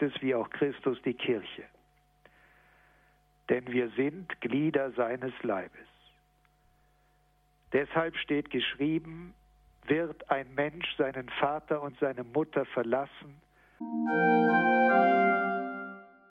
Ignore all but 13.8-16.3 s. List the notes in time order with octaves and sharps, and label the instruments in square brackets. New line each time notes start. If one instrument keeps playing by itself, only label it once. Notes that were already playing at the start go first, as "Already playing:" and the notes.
Already playing: [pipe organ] A#3 D#4
[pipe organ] F3 A#3 D#4 A#4 [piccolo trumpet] G5
[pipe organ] A#3 F4 C5 [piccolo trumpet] G5
[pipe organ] G3 C4 G4 [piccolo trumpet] F5